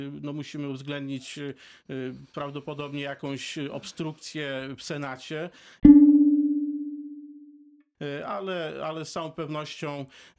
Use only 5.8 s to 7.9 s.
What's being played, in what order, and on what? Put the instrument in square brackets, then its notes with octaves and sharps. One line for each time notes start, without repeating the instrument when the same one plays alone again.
[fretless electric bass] C#4 D4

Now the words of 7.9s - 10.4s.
ale, ale z całą pewnością